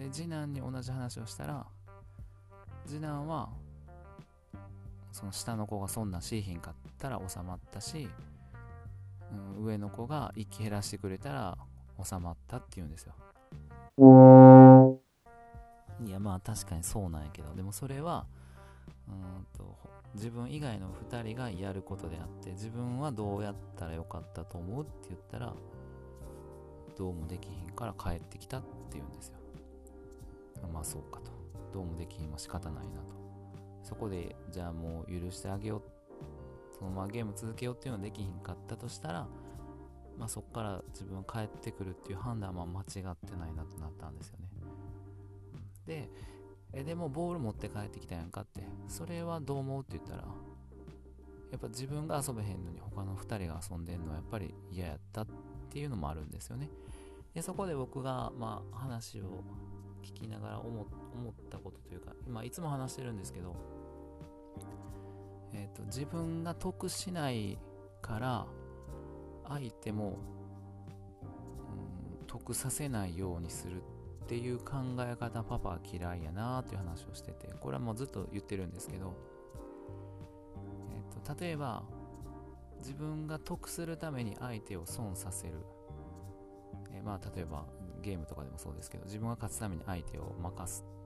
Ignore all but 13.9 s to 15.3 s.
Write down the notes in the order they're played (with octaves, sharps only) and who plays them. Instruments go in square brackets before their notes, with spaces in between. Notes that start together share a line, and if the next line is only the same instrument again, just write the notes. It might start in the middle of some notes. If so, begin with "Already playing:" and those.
[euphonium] C3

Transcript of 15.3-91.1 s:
いやまあ確かにそうなんやけどでもそれはうんと 自分以外の2人がやることであって自分はどうやったらよかったと思うって言ったら どうもできひんから帰ってきたって言うんですよ。まあそうかと。どうもできひんは仕方ないなと。そこでじゃあもう許してあげようそのままゲーム続けようっていうのはできひんかったとしたら、まあ、そこから自分帰ってくるっていう判断は間違ってないなとなったんですよね。で、えでもボール持って帰ってきたやんかって、それはどう思うって言ったら、やっぱ自分が遊べへんのに他の2人が遊んでんのはやっぱり嫌やったっ ていうのもあるんですよね。でそこで僕が、まあ、話を聞きながら思ったことというか、まあ、いつも話してるんですけど、と、自分が得しないから相手も、うん、得させないようにするっていう考え方パパは嫌いやなっていう話をしててこれはもうずっと言ってるんですけど、えーと、例えば自分が得するために相手を損させる、え、まあ例えばゲームとかでもそうですけど自分が勝つために相手を任す。